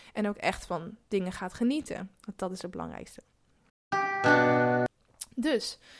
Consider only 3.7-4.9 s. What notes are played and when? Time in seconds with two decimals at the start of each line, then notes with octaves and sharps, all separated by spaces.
3.92 G4
4.24 B2 D4 F#4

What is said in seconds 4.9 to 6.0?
Dus